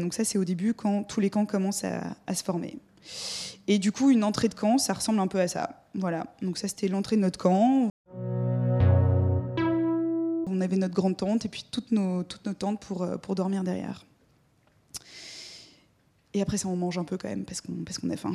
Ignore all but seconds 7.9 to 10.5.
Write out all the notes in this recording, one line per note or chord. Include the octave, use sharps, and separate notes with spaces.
B2 F#3
F#2
E4